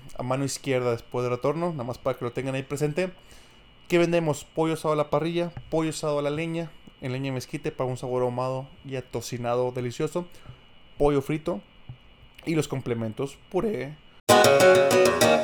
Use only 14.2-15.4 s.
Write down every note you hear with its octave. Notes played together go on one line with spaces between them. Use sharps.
D#3 G#3 B3 F#4
C#3
F#3 C#4
C#3
F#3 B3
E2
D#3 A#3 C#4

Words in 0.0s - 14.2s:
a mano izquierda después del retorno, nada más para que lo tengan ahí presente. ¿Qué vendemos? Pollo asado a la parrilla, pollo asado a la leña, en leña mezquite para un sabor ahumado y atocinado delicioso, pollo frito y los complementos, puré,